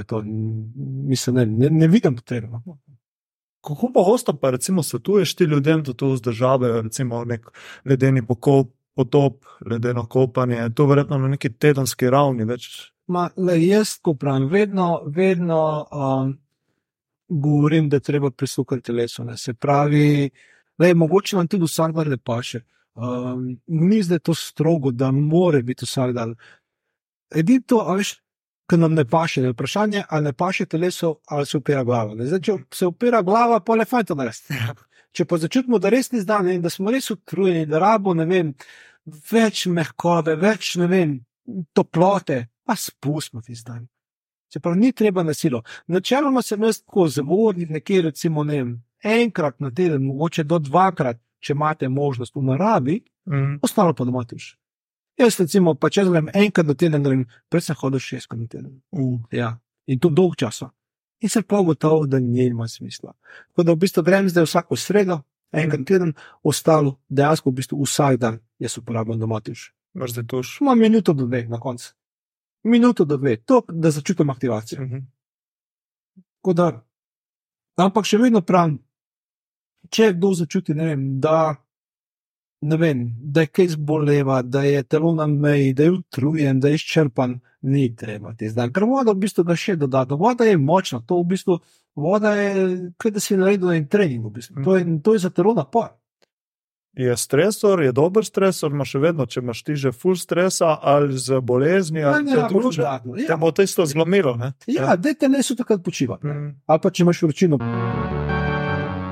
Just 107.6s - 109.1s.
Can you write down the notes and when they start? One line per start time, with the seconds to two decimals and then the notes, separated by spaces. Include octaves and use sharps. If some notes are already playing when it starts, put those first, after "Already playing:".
Already playing: A#2
107.73 F#3
107.92 D2
108.11 D2
108.29 F#3 G5
108.48 D3
108.67 F#2
108.86 F#2